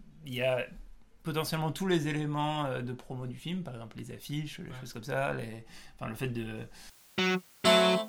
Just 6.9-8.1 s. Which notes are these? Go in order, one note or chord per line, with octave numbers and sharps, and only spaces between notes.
F#3
F#3 A3 C4 E4 A4